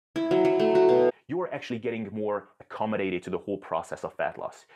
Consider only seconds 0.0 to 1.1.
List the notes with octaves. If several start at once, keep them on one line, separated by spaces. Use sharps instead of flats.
E4
F#3
F#3
A3
F#4
B2